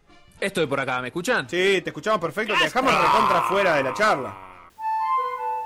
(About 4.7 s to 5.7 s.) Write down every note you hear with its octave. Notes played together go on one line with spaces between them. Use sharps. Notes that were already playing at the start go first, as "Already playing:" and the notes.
A5
C6
B4
A5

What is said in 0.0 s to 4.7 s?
Estoy por acá, ¿me escuchan? Sí, te escuchamos perfecto. Te dejamos recontra fuera de la charla.